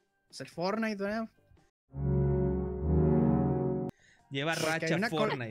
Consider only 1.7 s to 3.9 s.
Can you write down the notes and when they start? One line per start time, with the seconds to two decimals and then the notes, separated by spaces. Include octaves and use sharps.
1.93 C#2 C#3 F#3
2.81 D#2 C#3 F#3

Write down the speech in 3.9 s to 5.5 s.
Lleva Porque racha hay una Fortnite.